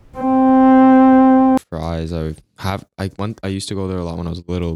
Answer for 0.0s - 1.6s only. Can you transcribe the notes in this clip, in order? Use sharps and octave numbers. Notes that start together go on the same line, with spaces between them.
C4